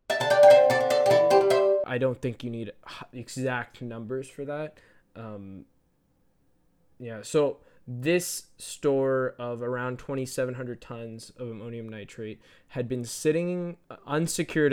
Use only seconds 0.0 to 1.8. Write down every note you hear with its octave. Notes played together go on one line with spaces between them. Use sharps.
E5 A5
D3 A5
D5 G5
G5
C4 C5 E5
A4 D5
D3
A4 D5
G4
E3 E4 A4
G4 C5
G3
C5 E5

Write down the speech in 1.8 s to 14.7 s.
I don't think you need exact numbers for that. Um, yeah, so this store of around 2,700 tons of ammonium nitrate had been sitting unsecured